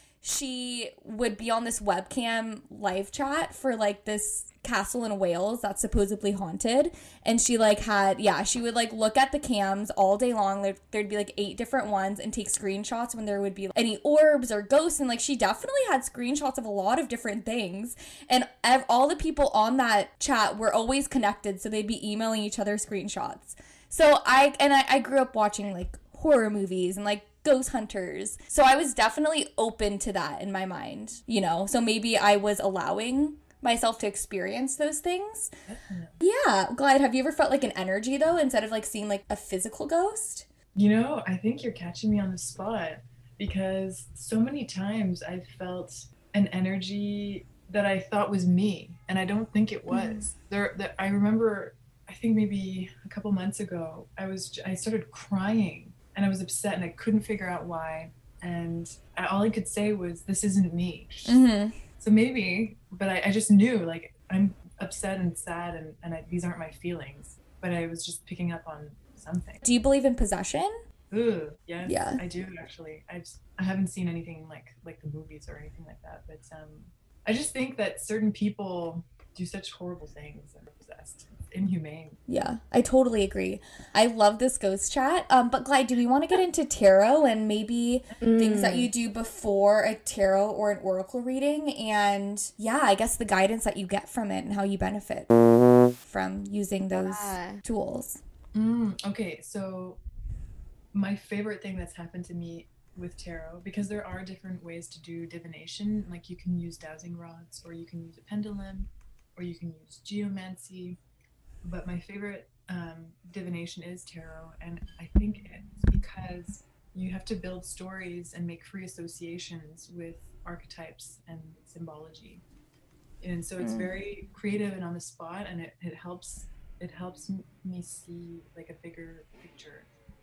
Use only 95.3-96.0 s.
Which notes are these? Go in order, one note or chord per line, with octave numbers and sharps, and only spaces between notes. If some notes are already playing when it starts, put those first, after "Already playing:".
Already playing: A#2
B2